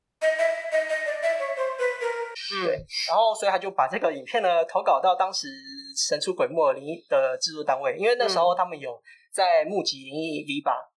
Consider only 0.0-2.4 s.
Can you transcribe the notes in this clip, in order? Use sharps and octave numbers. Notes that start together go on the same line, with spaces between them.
D#5
E5
D#5
D#5
D5
E5
C#5
C5
B4
A#4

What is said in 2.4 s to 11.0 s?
嗯、对。然后，所以他就把这个影片呢投稿到当时神出鬼没灵异的制作单位，因为那时候他们有 在募集灵异 V 八，